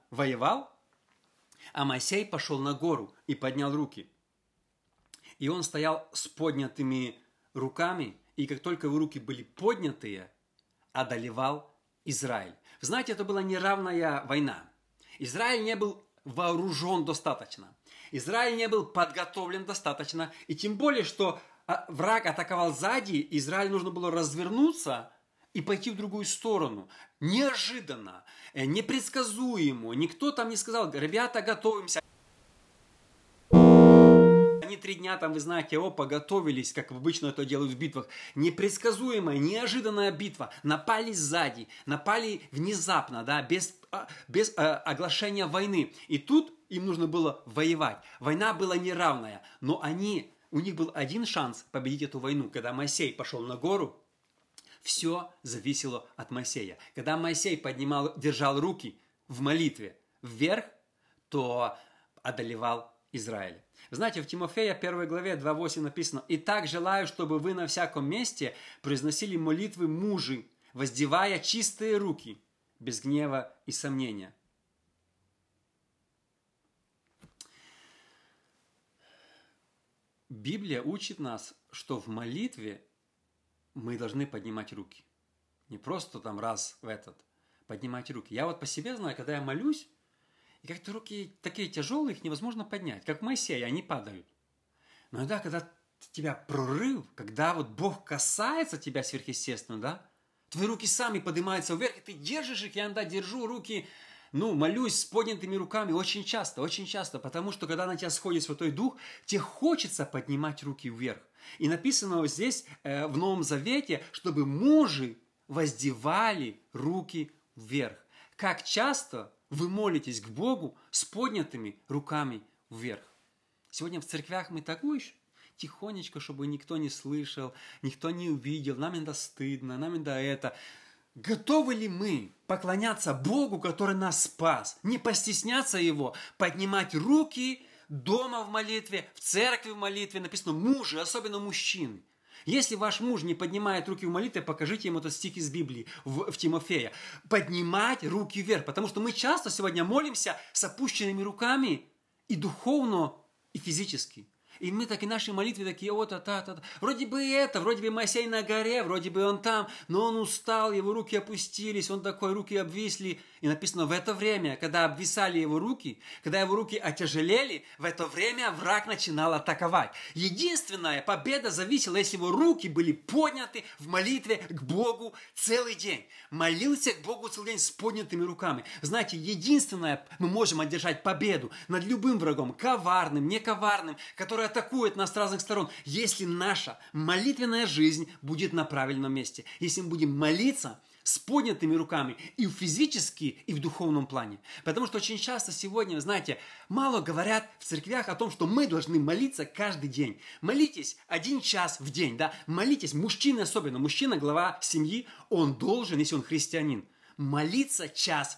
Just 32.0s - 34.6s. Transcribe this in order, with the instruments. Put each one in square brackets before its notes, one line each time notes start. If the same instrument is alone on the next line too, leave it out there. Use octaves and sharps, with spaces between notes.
[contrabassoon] E2 [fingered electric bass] F3 [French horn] A#4